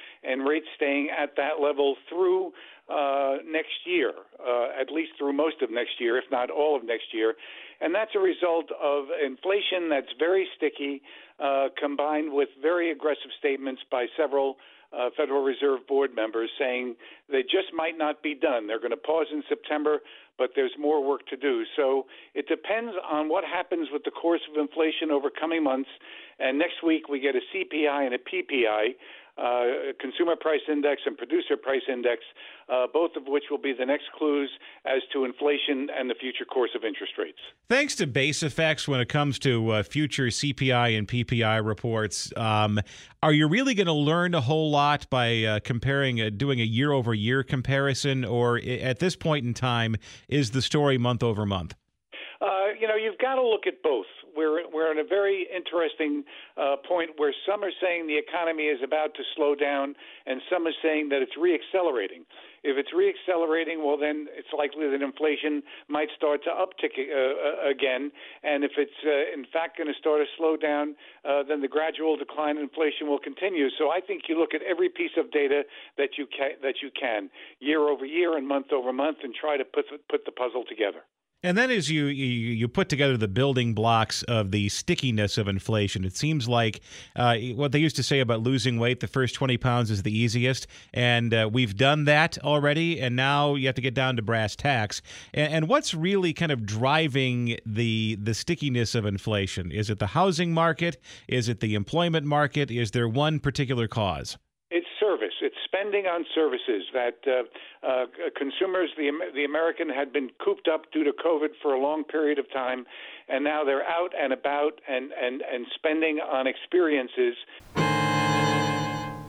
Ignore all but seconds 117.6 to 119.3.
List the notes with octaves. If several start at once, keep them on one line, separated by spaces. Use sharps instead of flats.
A2 D3 D#3 C5 G#5 F#6